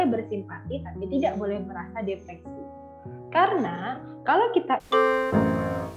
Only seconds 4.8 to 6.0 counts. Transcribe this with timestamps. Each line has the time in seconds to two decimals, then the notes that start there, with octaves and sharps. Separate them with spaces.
4.92 C4 A4 D6
5.32 A1 F#2 C4